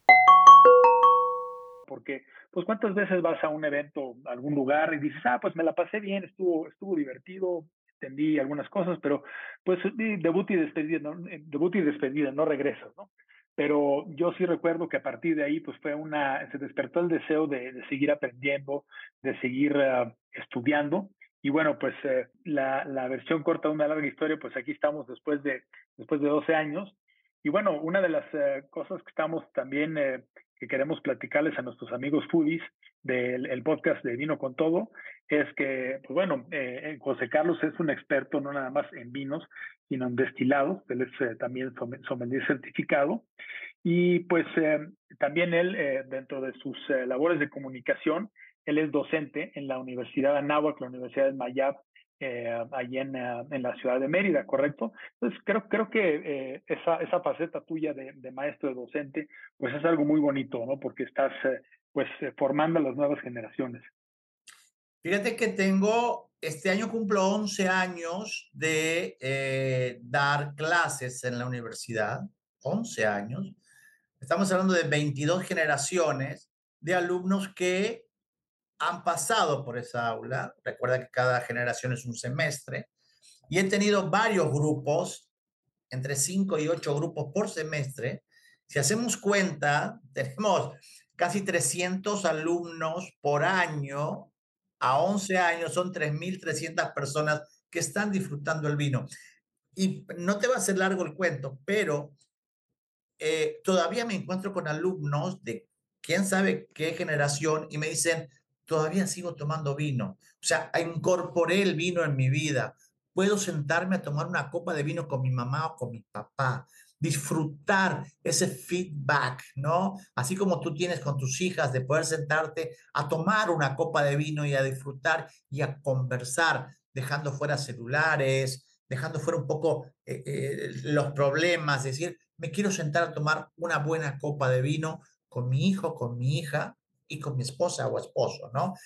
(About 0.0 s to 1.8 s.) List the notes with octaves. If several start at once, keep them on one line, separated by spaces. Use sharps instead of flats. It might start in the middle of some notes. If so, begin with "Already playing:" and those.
F#5
C#6
C#6
B4
A#5
C#6